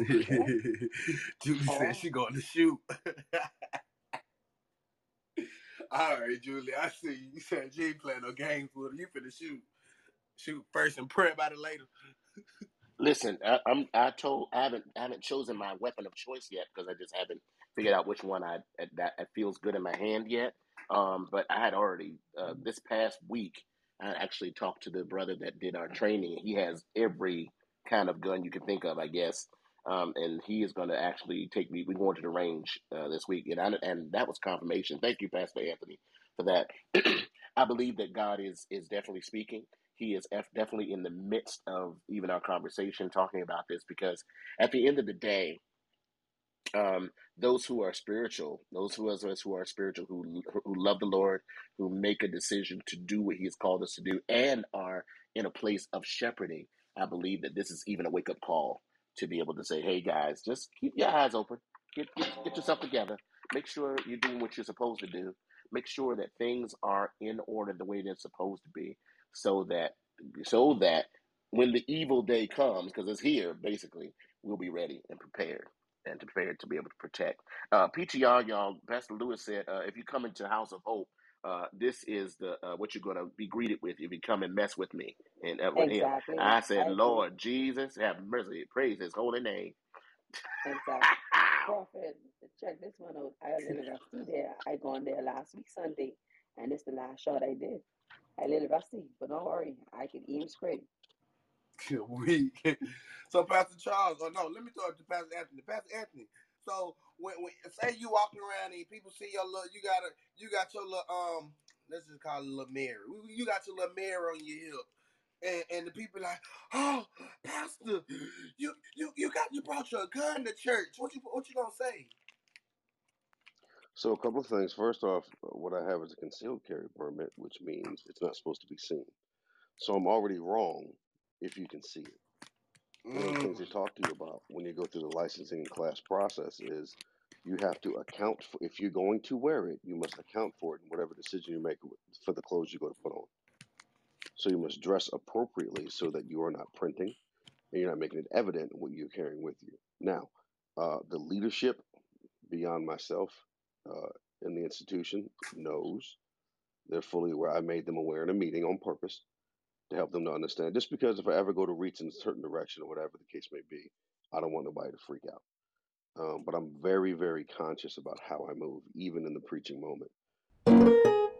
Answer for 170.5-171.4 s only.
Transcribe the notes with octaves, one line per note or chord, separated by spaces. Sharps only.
F#3 A#3 C#4 E4 B4
B4
A#4
G#4